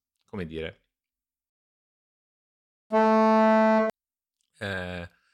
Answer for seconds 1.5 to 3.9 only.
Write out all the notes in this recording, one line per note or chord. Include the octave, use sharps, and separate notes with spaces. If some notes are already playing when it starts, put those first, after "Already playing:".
A3